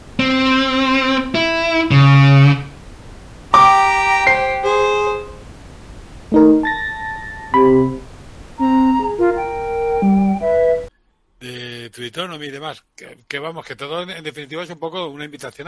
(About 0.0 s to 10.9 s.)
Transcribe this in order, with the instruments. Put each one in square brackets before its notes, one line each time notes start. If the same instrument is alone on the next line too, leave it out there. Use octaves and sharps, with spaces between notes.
[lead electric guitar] C4
E4
C#3
[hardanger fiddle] G4 G5 [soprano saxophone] A#5 [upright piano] D6
[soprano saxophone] C5 [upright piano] C7
[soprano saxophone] G#4 [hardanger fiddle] C5
[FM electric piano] A3 D#4 A#4
A5 A6 A#6
[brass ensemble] C3 [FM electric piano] B5
[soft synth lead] C4 [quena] A#5
[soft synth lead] G#4
[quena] F4 [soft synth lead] A#4
[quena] G5
[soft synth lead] G3
[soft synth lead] B4 [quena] E5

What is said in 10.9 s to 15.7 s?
de y demás, que, que, vamos, que todo en definitiva es un poco una invitación